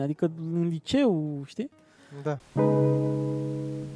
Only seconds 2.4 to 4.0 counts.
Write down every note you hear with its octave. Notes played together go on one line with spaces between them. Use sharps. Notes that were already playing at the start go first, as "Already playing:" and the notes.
C#3 G#3 D#4 G#4 B4